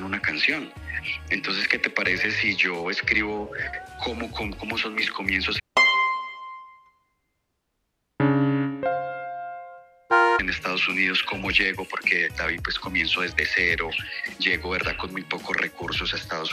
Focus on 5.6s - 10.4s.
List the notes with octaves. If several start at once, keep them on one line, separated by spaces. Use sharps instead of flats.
C6
C#3 D4
C5 F5
F4 A#4 G5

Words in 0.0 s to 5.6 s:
en una canción. Entonces, ¿qué te parece si yo escribo cómo, cómo, cómo, son mis comienzos